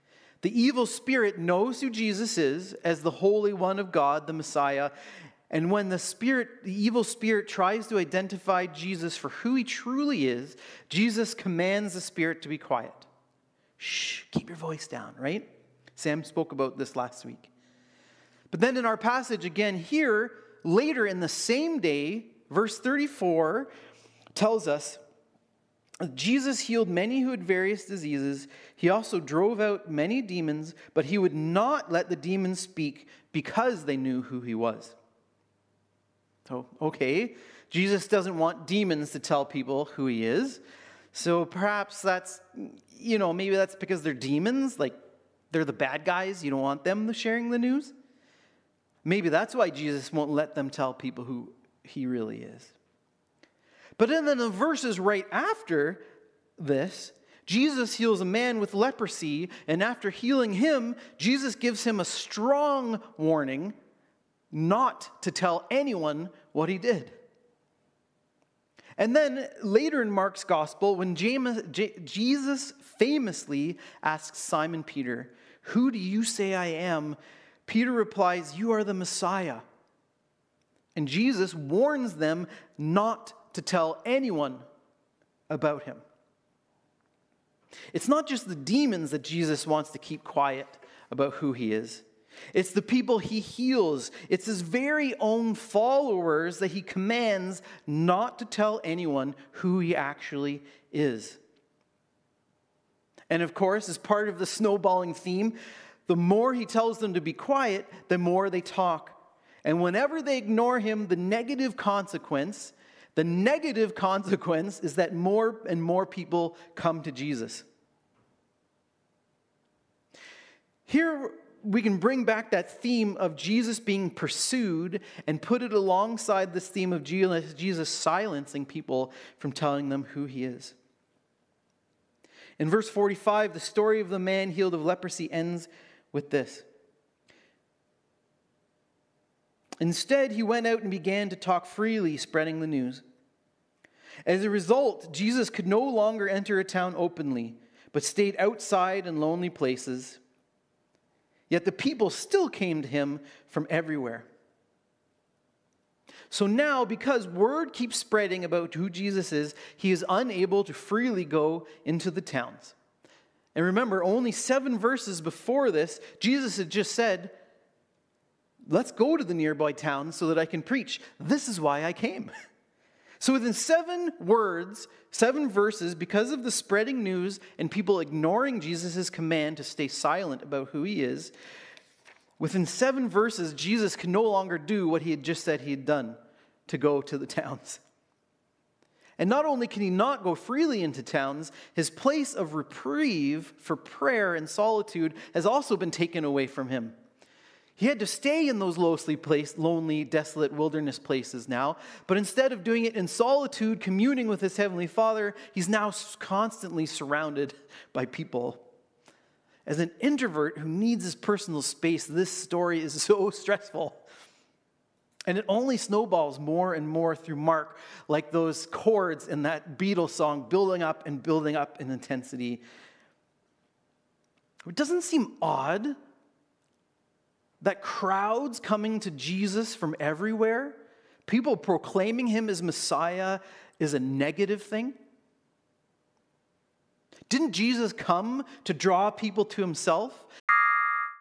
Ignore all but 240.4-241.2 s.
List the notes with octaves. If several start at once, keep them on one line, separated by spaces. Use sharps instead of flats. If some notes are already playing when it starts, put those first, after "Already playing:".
D6 D#6 F6 G#6 A#6 C7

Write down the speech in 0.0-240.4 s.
The evil spirit knows who Jesus is as the Holy One of God, the Messiah, and when the spirit, the evil spirit tries to identify Jesus for who he truly is, Jesus commands the spirit to be quiet. Shh, keep your voice down, right? Sam spoke about this last week. But then in our passage again here, later in the same day, verse 34 tells us Jesus healed many who had various diseases. He also drove out many demons, but he would not let the demons speak because they knew who he was. So, okay, Jesus doesn't want demons to tell people who he is. So perhaps that's, you know, maybe that's because they're demons, like they're the bad guys. You don't want them sharing the news. Maybe that's why Jesus won't let them tell people who he really is. But in the verses right after this, Jesus heals a man with leprosy, and after healing him, Jesus gives him a strong warning not to tell anyone what he did. And then later in Mark's gospel, when Jesus famously asks Simon Peter, Who do you say I am? Peter replies, You are the Messiah. And Jesus warns them not to tell anyone about him. It's not just the demons that Jesus wants to keep quiet about who he is. It's the people he heals. It's his very own followers that he commands not to tell anyone who he actually is. And of course, as part of the snowballing theme, the more he tells them to be quiet, the more they talk. And whenever they ignore him, the negative consequence, the negative consequence is that more and more people come to Jesus. Here we can bring back that theme of Jesus being pursued and put it alongside this theme of Jesus silencing people from telling them who he is. In verse 45, the story of the man healed of leprosy ends with this. Instead, he went out and began to talk freely, spreading the news. As a result, Jesus could no longer enter a town openly, but stayed outside in lonely places Yet the people still came to him from everywhere. So now, because word keeps spreading about who Jesus is, he is unable to freely go into the towns. And remember, only seven verses before this, Jesus had just said, Let's go to the nearby towns so that I can preach. This is why I came. So, within seven words, seven verses, because of the spreading news and people ignoring Jesus' command to stay silent about who he is, within seven verses, Jesus can no longer do what he had just said he had done to go to the towns. And not only can he not go freely into towns, his place of reprieve for prayer and solitude has also been taken away from him. He had to stay in those place, lonely, desolate wilderness places now, but instead of doing it in solitude, communing with his heavenly Father, he's now constantly surrounded by people. As an introvert who needs his personal space, this story is so stressful. And it only snowballs more and more through Mark, like those chords in that Beatles song, building up and building up in intensity. It doesn't seem odd that crowds coming to Jesus from everywhere, people proclaiming him as Messiah, is a negative thing? Didn't Jesus come to draw people to himself?